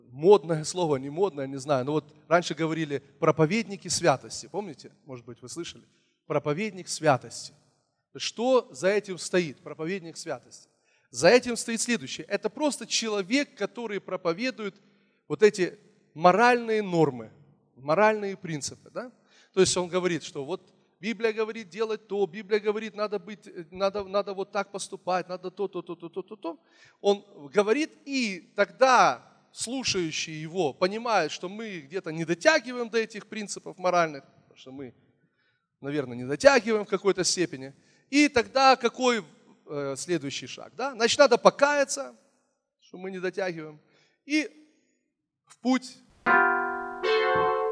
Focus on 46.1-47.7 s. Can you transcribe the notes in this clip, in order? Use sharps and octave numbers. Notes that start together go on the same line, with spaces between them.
B3 F4 G4
F#4 A4 C5